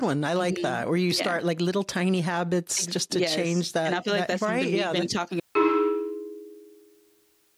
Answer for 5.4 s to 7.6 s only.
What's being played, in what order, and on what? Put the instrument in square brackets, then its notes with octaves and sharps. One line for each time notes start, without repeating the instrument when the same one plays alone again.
[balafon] D#4 E4 G#4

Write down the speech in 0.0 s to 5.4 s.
one. I like Mhm. that. Where you Yeah. start like little tiny habits just to Yes. change that. And I feel like that- that's right. something we've Yeah. been that- talking